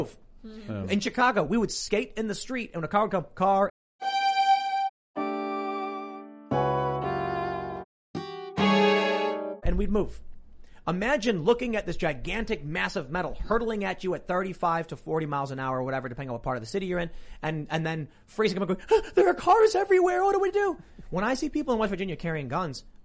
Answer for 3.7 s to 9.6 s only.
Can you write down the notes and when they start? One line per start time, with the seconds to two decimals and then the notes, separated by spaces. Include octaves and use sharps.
4.05 G5
5.16 A3 D4 G4 D5 D6
6.51 C#2 E4 F#4 B4 C#5 G#5
7.02 F#1 F4 G4
8.15 F#4 G4
8.58 G3 A3 D#4 G#4 C#5